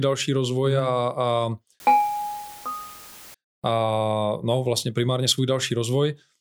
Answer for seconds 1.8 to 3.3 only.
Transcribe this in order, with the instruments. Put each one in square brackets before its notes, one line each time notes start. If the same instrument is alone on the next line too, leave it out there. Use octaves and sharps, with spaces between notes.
[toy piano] G#5
D#6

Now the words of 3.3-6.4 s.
a no vlastně primárně svůj další rozvoj.